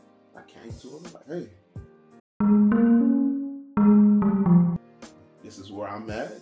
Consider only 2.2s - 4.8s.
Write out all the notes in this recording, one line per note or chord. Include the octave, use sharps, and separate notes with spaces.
G#3
A#3
C#4
G#3
G3
F3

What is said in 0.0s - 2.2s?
I came to her like, hey,